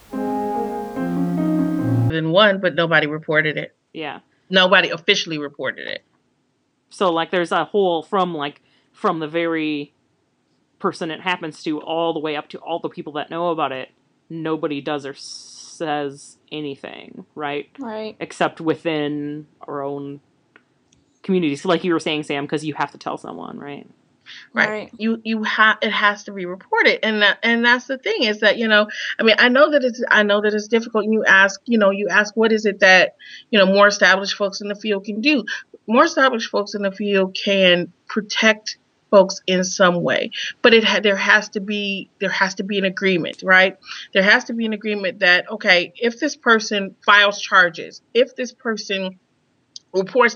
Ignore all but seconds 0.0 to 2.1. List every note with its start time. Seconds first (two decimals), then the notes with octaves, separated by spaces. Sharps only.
0.13 G#3 C4
0.55 A#3
0.96 F3 C4
1.16 C#4
1.37 D#4
1.58 C#4
1.79 A#2 C4
1.88 C#4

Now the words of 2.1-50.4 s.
than one but nobody reported it. Yeah. Nobody officially reported it so like there's a whole from like from the very person it happens to all the way up to all the people that know about it. Nobody does or says anything, right? Right. Except within our own communities, like you were saying, Sam, because you have to tell someone, right? Right, right. you you have it has to be reported. And that and that's the thing is that you know i mean i know that it's i know that it's difficult. And you ask you know you ask what is it that you know more established folks in the field can do? More established folks in the field can protect folks in some way. But it ha- there has to be there has to be an agreement right? There has to be an agreement that okay if this person files charges if this person reports